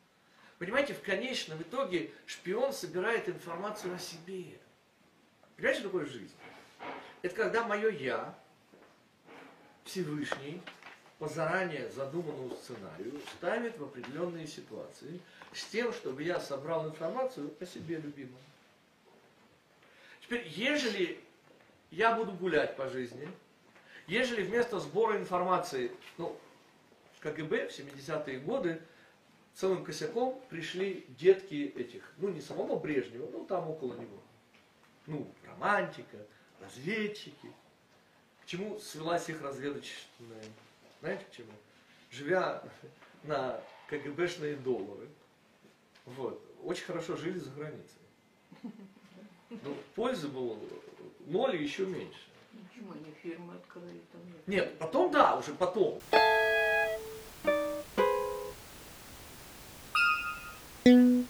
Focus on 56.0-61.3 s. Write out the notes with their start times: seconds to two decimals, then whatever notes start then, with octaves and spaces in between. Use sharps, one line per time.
56.13 A4 E5 F5 G#5 A5
57.44 D#4 D5
57.98 G#4 B4 C5
59.95 D#6 F6 D#7 E7
60.86 B3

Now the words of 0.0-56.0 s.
Понимаете, в конечном итоге шпион собирает информацию о себе. Понимаете, что такое жизнь? Это когда мое «я», Всевышний, по заранее задуманному сценарию, ставит в определенные ситуации с тем, чтобы я собрал информацию о себе любимом. Теперь, ежели я буду гулять по жизни, ежели вместо сбора информации, ну, КГБ в 70-е годы целым косяком пришли детки этих, ну не самого Брежнева, ну там около него. Ну, романтика, разведчики. К чему свелась их разведочная? Знаете к чему? Живя на КГБшные доллары, вот, очень хорошо жили за границей. Ну, пользы было ноль и еще меньше. Почему они фирмы открыли там? Нет, Нет, потом да, уже потом.